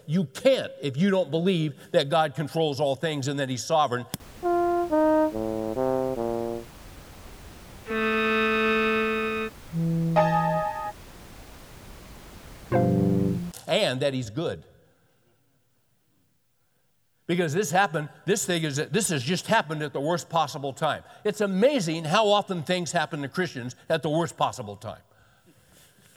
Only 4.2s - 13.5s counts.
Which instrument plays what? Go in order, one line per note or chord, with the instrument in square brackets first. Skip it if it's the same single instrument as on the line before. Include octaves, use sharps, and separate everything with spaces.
[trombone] F4
D#4
A2
C3
A#2
[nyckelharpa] A3 D#6
[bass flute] E3
[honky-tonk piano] D#5 G#5 A5
[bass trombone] G2 [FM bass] B2 [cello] F3 [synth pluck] F4 C5 F5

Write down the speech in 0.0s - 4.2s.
You can't if you don't believe that God controls all things and that He's sovereign